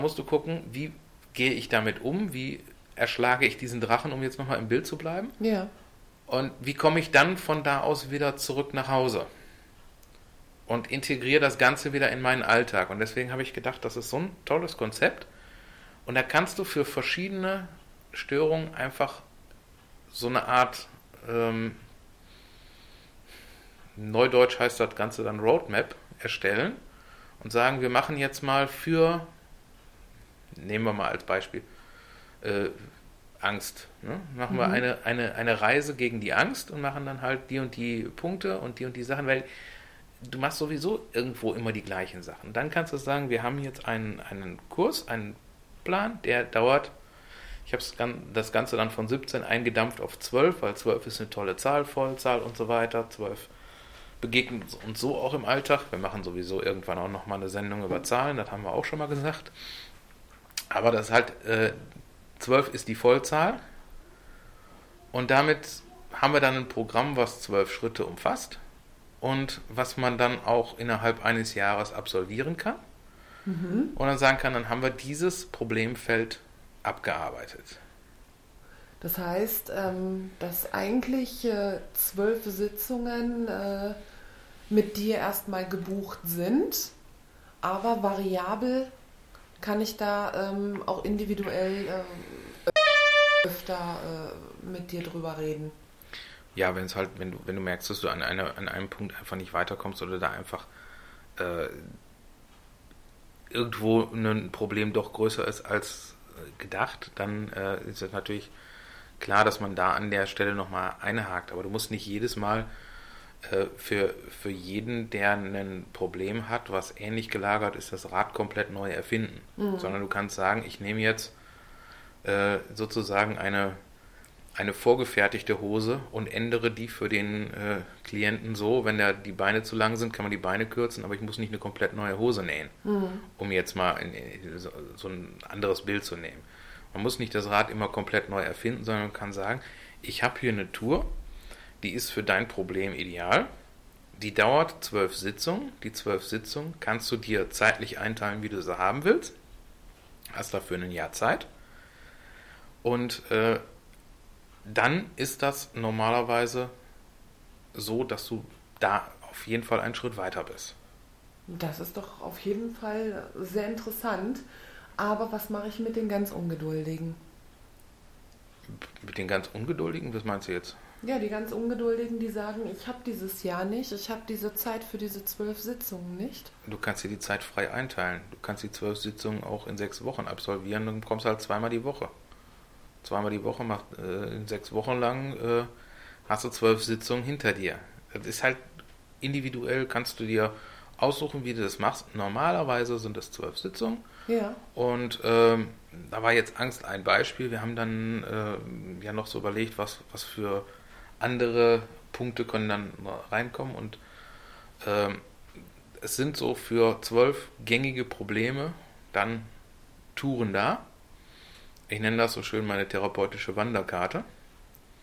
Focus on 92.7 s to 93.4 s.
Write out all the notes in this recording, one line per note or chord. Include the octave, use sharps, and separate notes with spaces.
D#5
D5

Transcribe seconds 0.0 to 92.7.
musst du gucken, wie gehe ich damit um, wie erschlage ich diesen Drachen, um jetzt nochmal im Bild zu bleiben. Ja. Und wie komme ich dann von da aus wieder zurück nach Hause? Und integriere das Ganze wieder in meinen Alltag. Und deswegen habe ich gedacht, das ist so ein tolles Konzept. Und da kannst du für verschiedene Störungen einfach so eine Art, ähm, Neudeutsch heißt das Ganze dann Roadmap erstellen und sagen, wir machen jetzt mal für, nehmen wir mal als Beispiel, äh, Angst. Ne? Machen mhm. wir eine, eine, eine Reise gegen die Angst und machen dann halt die und die Punkte und die und die Sachen, weil du machst sowieso irgendwo immer die gleichen Sachen. Dann kannst du sagen, wir haben jetzt einen, einen Kurs, einen Plan, der dauert ich habe das Ganze dann von 17 eingedampft auf 12, weil 12 ist eine tolle Zahl, Vollzahl und so weiter. 12 begegnet uns so auch im Alltag. Wir machen sowieso irgendwann auch nochmal eine Sendung über Zahlen, das haben wir auch schon mal gesagt. Aber das ist halt, äh, 12 ist die Vollzahl. Und damit haben wir dann ein Programm, was 12 Schritte umfasst und was man dann auch innerhalb eines Jahres absolvieren kann. Mhm. Und dann sagen kann, dann haben wir dieses Problemfeld abgearbeitet. Das heißt, ähm, dass eigentlich äh, zwölf Sitzungen äh, mit dir erstmal gebucht sind, aber variabel kann ich da ähm, auch individuell äh,